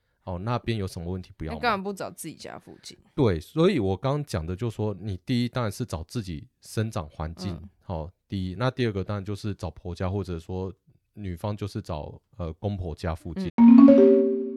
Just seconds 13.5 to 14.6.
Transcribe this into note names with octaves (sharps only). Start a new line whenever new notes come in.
A#3
C4
C#4
C#5
G4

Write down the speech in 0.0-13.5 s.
哦，那边有什么问题，不要买。你干嘛不找自己家附近？对，所以我刚刚讲的就是说，你第一当然是找自己生长环境。嗯好，第一，那第二个当然就是找婆家，或者说女方就是找呃公婆家附近。